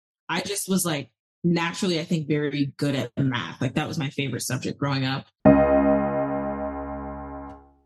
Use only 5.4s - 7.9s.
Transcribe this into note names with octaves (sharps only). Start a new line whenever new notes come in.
C#2 D#5